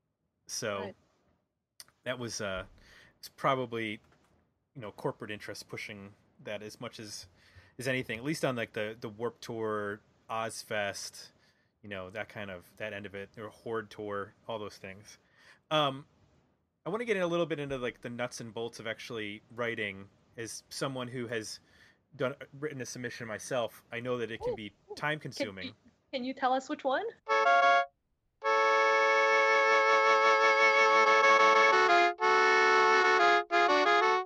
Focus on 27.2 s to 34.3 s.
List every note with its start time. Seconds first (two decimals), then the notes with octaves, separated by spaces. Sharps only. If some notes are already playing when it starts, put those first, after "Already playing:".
27.29 A4 C#5
27.45 C#5 F5
27.62 C#5 F5
28.44 A4 C#5
31.06 A4 C#5
31.22 A4 C#5
31.39 A4 C#5
31.55 A4 C#5
31.72 F#4 A4
31.88 F4 G#4
32.21 F#4 A4
33.04 F#4 A4
33.19 F4 G#4
33.52 F4 G#4
33.68 D4 F#4
33.85 F4 G#4
34.01 F#4 A4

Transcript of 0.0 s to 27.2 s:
So Right. that was uh, it's probably you know corporate interests pushing that as much as as anything. At least on like the the Warp Tour, Ozzfest, you know that kind of that end of it, or Horde Tour, all those things. Um, I want to get in a little bit into like the nuts and bolts of actually writing. As someone who has done written a submission myself, I know that it can be time consuming. Can you tell us which one?